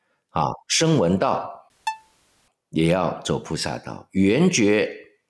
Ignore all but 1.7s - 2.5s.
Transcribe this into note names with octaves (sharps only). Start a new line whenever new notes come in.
A5